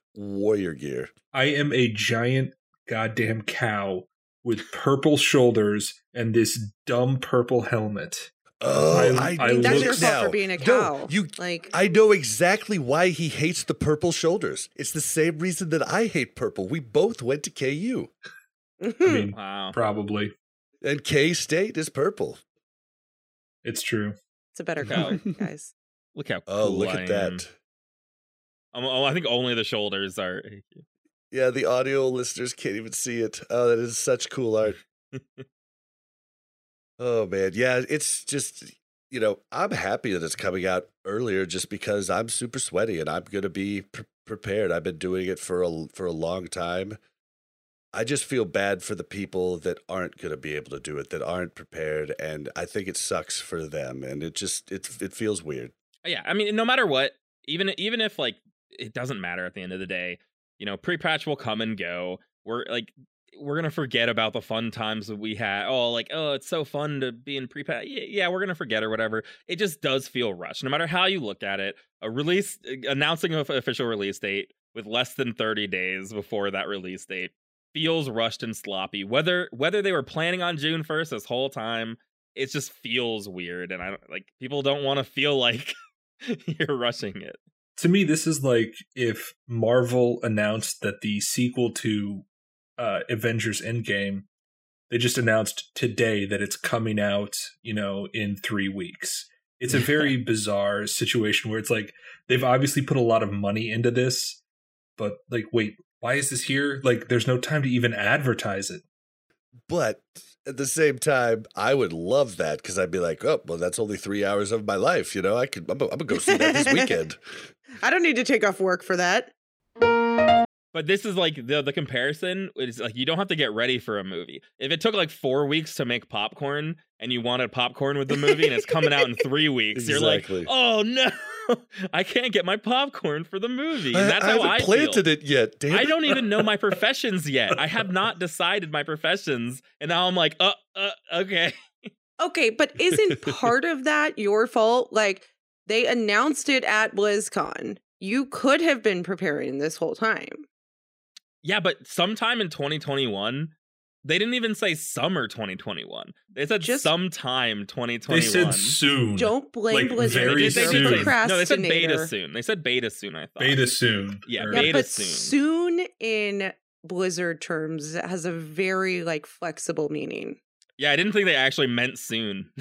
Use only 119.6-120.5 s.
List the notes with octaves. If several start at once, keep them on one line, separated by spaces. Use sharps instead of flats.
A#3 A#4
D#5
F5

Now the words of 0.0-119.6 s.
warrior gear. I am a giant goddamn cow with purple shoulders and this dumb purple helmet. Oh, I- I, I look That's your looked fault now. for being a No, cow. you, like I know exactly why he hates the purple shoulders. It's the same reason that I hate purple. We both went to KU, I Hmm. mean, Wow. probably. and K State is purple. It's true. it's a better Cow. color, guys. Look how Oh, cool look I at that. am. Um, oh, I think only the shoulders are. Yeah, the audio listeners can't even see it. Oh, that is such cool art. oh man, yeah, it's just you know I'm happy that it's coming out earlier just because I'm super sweaty and I'm gonna be pre- prepared. I've been doing it for a for a long time. I just feel bad for the people that aren't going to be able to do it, that aren't prepared, and I think it sucks for them. And it just it it feels weird. Yeah, I mean, no matter what, even even if like it doesn't matter at the end of the day, you know, pre-patch will come and go. We're like we're gonna forget about the fun times that we had. Oh, like oh, it's so fun to be in pre-patch. Yeah, we're gonna forget or whatever. It just does feel rushed, no matter how you look at it. A release announcing an official release date with less than thirty days before that release date feels rushed and sloppy. Whether whether they were planning on June first this whole time, it just feels weird, and I don't like people don't want to feel like you're rushing it. To me, this is like if Marvel announced that the sequel to uh, Avengers Endgame, they just announced today that it's coming out, you know, in three weeks. It's a very bizarre situation where it's like they've obviously put a lot of money into this, but like, wait, why is this here? Like, there's no time to even advertise it. But at the same time, I would love that because I'd be like, oh, well, that's only three hours of my life. You know, I could, I'm, I'm gonna go see that this weekend. I don't need to take off work for that.